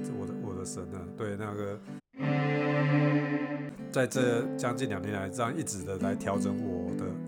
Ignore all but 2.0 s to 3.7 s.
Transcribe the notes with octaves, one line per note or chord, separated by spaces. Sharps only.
D3 C4